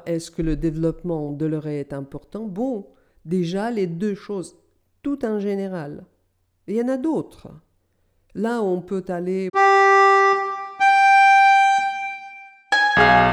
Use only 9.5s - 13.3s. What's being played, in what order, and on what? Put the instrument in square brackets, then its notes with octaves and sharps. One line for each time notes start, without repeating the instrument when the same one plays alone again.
[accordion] G4
G5
[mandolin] G#5
[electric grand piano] B1 G#4 F5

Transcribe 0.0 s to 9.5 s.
est-ce que le développement de l'oreille est important? Bon, déjà les deux choses, tout en général. Il y en a d'autres. Là, on peut aller